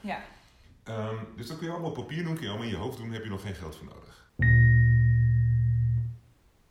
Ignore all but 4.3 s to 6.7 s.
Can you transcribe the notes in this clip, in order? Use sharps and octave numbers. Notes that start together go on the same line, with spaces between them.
D2 A#2 A#6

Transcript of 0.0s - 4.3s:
Ja, Ehm, dus dat kun je allemaal op papier doen, kun je allemaal in je hoofd doen, heb je nog geen geld voor nodig.